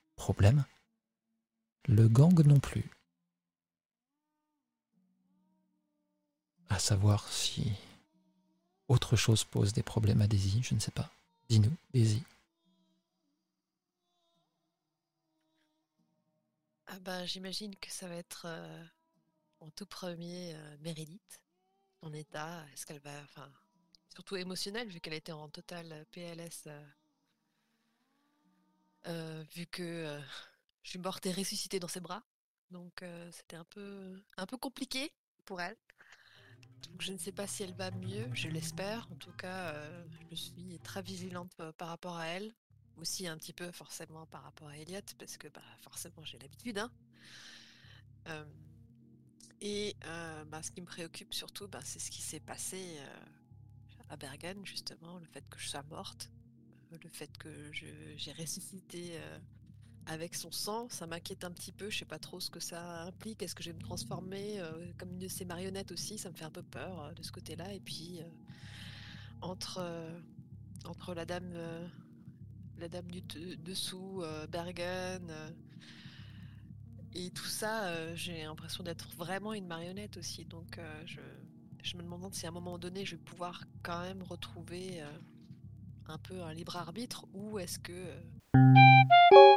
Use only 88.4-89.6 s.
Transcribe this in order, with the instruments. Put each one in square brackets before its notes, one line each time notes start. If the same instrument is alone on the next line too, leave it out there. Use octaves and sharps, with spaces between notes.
[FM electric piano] C3
[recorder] G5
F5
[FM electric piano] G4 C#5 [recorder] G#5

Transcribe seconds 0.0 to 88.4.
problème. Le gang non plus. À savoir si autre chose pose des problèmes à Daisy, je ne sais pas. Dis-nous, Daisy. Ah ben, j'imagine que ça va être euh, en tout premier euh, Meredith. Son état, est-ce qu'elle va. Surtout émotionnel, vu qu'elle était en total PLS. euh, euh, vu que euh, je suis morte et ressuscitée dans ses bras. Donc euh, c'était un peu, un peu compliqué pour elle. Donc je ne sais pas si elle va mieux, je l'espère. En tout cas, euh, je suis très vigilante euh, par rapport à elle. Aussi un petit peu forcément par rapport à Elliot, parce que bah, forcément j'ai l'habitude. hein. Euh, et euh, bah, ce qui me préoccupe surtout, bah, c'est ce qui s'est passé euh, à Bergen, justement, le fait que je sois morte, euh, le fait que j'ai ressuscité euh, avec son sang, ça m'inquiète un petit peu. Je sais pas trop ce que ça implique. Est-ce que je vais me transformer euh, comme une de ces marionnettes aussi? Ça me fait un peu peur de ce côté-là. Et puis entre entre la dame la dame du de- dessous, Bergen. et tout ça, j'ai l'impression d'être vraiment une marionnette aussi. Donc, je, je me demande si à un moment donné, je vais pouvoir quand même retrouver euh, un peu un libre arbitre ou est-ce que, euh,